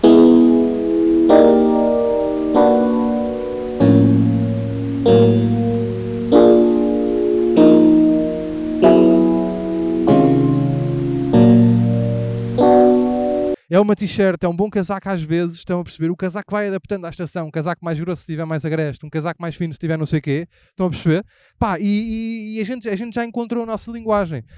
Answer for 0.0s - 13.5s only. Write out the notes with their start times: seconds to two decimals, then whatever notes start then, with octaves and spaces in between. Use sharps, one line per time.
0.03 G#3 B3 E4 G#4
1.29 A#3 D#4 G4 A#4 D5
2.54 A#3 D4 F#4 B4
3.80 A2 F3 A#3 C#4
5.06 A2 F#3 A#3
6.32 A#3 D4 F4 G#4
7.56 F3 A#3 D#4
8.82 F#3 B3 E4 G#4
10.07 C3 D#3 G#3 C#4 F4
11.33 A#2 F#3 A#3 D4
12.58 B3 D4 F#4